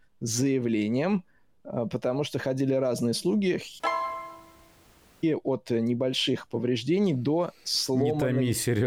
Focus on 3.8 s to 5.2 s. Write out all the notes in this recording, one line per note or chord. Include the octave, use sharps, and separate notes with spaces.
E4 G#5 C6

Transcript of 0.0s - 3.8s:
заявлением, потому что ходили разные слуги